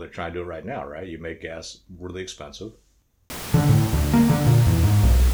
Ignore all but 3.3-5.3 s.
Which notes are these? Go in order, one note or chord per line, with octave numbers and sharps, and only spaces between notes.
D3
A2
D2
A#3
D3
A#2
E2
G#2
B1